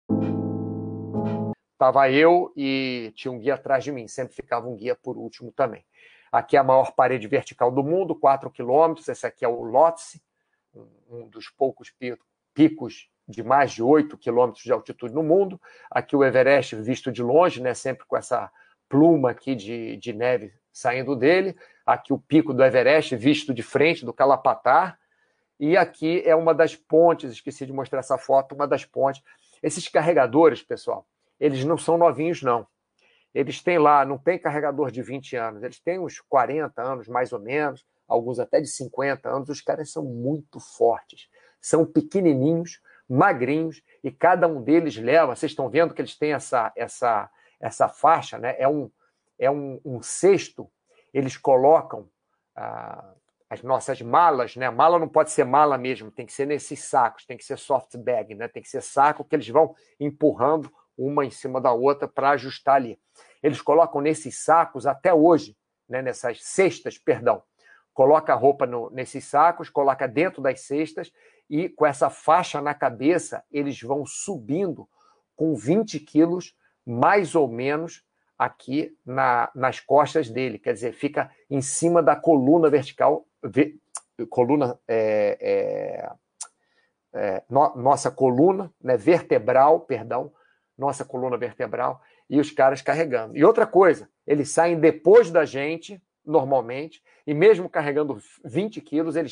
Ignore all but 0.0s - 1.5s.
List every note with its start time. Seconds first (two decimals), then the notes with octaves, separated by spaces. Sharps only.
0.09 G#2 E3 A3 C4 D#4
1.14 A2 E3 G#3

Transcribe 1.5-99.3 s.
estava eu e tinha um guia atrás de mim, sempre ficava um guia por último também. Aqui é a maior parede vertical do mundo, 4 quilômetros. Esse aqui é o Lhotse, um dos poucos picos de mais de 8 quilômetros de altitude no mundo. Aqui o Everest visto de longe, né, sempre com essa pluma aqui de, de neve saindo dele. Aqui o pico do Everest visto de frente do Calapatar. E aqui é uma das pontes, esqueci de mostrar essa foto, uma das pontes. Esses carregadores, pessoal, eles não são novinhos, não. Eles têm lá, não tem carregador de 20 anos, eles têm uns 40 anos, mais ou menos, alguns até de 50 anos. Os caras são muito fortes, são pequenininhos, magrinhos, e cada um deles leva. Vocês estão vendo que eles têm essa, essa, essa faixa, né? É um, é um, um cesto, eles colocam. Ah, as nossas malas, né? Mala não pode ser mala mesmo, tem que ser nesses sacos, tem que ser soft bag, né? Tem que ser saco que eles vão empurrando uma em cima da outra para ajustar ali. Eles colocam nesses sacos até hoje, né, nessas cestas, perdão. Coloca a roupa no, nesses sacos, coloca dentro das cestas e com essa faixa na cabeça, eles vão subindo com 20 quilos, mais ou menos, aqui na, nas costas dele. Quer dizer, fica em cima da coluna vertical, coluna é, é, é, no, nossa coluna né, vertebral, perdão, nossa coluna vertebral, e os caras carregando. E outra coisa, eles saem depois da gente, normalmente, e mesmo carregando 20 quilos, eles